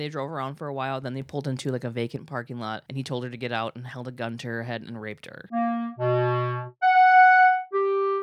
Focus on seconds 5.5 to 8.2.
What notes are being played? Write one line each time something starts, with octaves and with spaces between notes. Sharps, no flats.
A#3
B2
F#5
G4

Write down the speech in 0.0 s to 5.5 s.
They drove around for a while. Then they pulled into like a vacant parking lot, and he told her to get out and held a gun to her head and raped her.